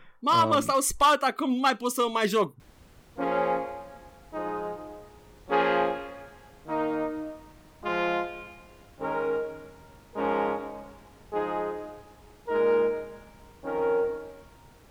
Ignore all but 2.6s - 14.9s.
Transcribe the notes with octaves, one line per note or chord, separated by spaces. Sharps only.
F3 A#3 C#4 G#4
F3 G#3 D#4 G#4
F3 A#3 C#4 G#4
D#3 A#3 D#4 A#4
F3 G#3 F4
D#3 G#3 C#4 A#4
G#2 F3 G#3 C#4 A#4
F3 G#3 D#4 G#4
A#2 G#3 D#4 A#4
F2 D#3 C#4 A#4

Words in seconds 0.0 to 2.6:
Mamă, Um. s-au spart acum, nu mai pot să mă mai joc.